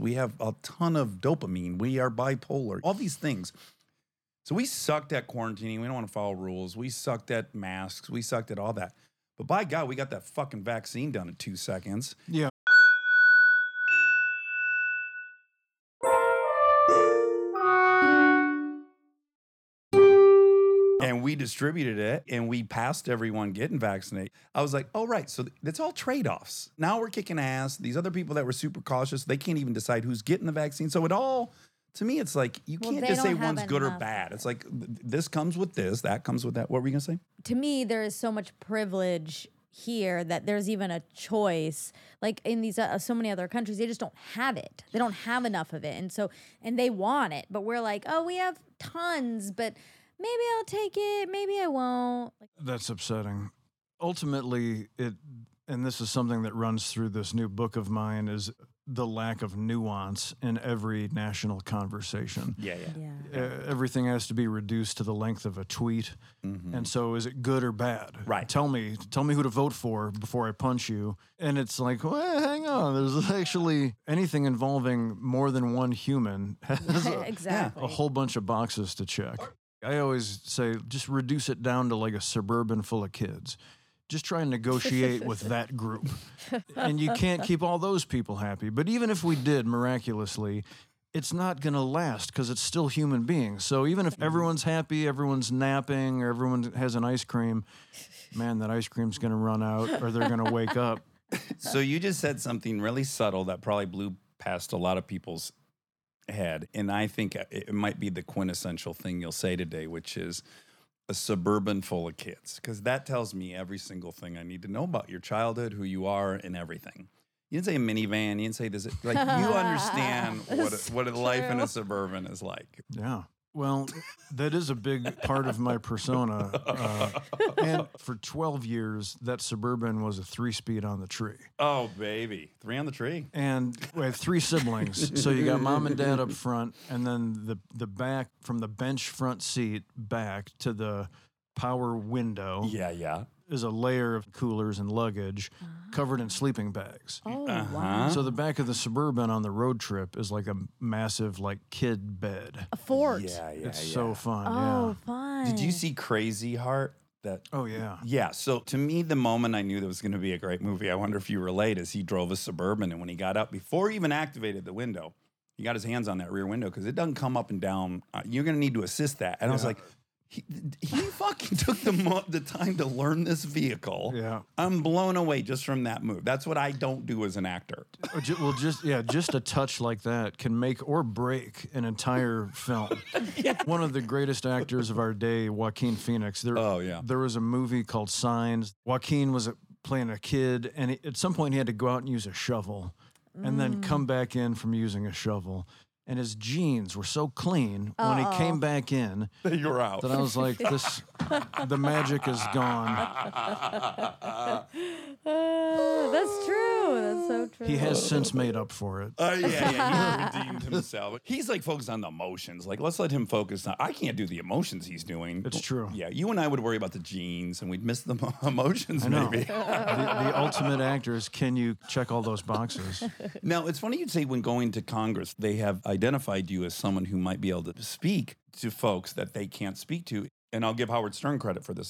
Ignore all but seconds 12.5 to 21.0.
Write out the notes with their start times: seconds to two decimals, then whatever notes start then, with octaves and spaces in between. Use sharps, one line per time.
12.67 F#6
13.88 E7
16.03 A#4 C5 E5 A5
16.45 D5
16.88 F4 A4 A#4
17.55 F#4 D#6
18.02 D4
19.93 G4